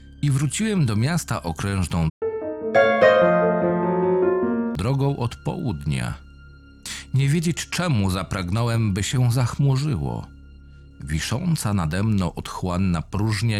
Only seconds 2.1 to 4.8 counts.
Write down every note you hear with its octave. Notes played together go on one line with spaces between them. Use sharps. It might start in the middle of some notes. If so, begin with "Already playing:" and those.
A4
D#4
A3
C#5 F5
A3
A4 C5 D#5
F3
A3
F3
F#3
F#3
F4
A#3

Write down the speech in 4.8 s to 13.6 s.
drogą od południa. Nie wiedzieć czemu zapragnąłem, by się zachmurzyło. Wisząca nade mną otchłanna próżnia